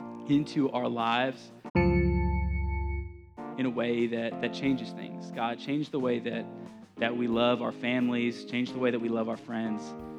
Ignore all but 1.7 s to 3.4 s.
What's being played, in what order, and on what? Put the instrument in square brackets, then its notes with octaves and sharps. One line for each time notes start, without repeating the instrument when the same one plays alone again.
[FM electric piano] C#2 F#2 F3 A5 C#7